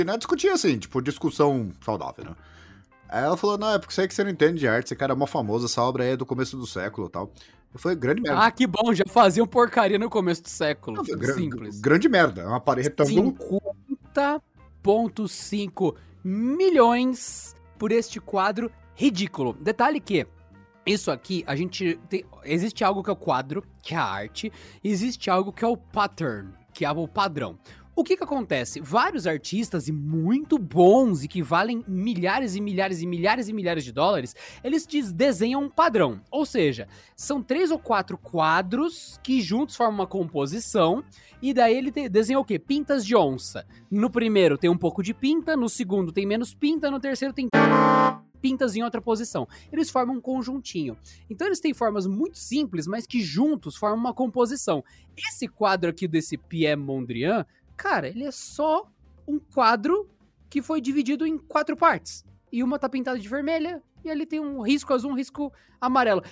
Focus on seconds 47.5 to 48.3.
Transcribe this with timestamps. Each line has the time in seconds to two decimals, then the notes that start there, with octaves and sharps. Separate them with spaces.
47.53 D#3 A3 C#4 D4 G4 D5
47.70 C4 D4